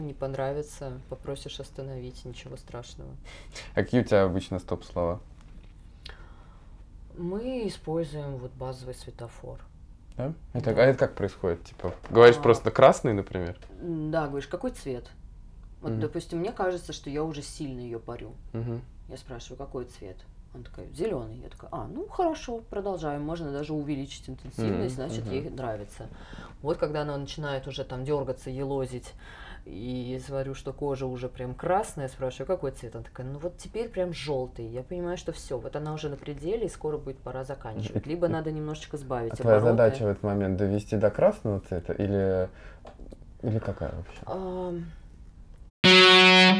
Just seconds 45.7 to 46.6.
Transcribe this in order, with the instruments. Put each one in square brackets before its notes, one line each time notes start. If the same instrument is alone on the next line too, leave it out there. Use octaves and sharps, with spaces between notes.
[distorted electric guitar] F#3